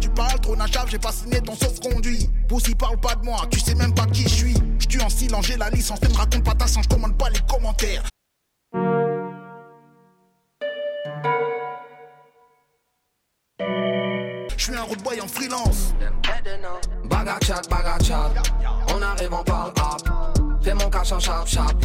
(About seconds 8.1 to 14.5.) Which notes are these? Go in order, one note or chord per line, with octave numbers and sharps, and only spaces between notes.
D3 F#3 A#3
D5
D3
A#4 C#5 F#5 B5
B2 F#3 G3 B4 D5 E5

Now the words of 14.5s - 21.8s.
Je suis un road boy en freelance. Bagachat, bagachat. On arrive, on parle Fais mon cash en sharp sharp.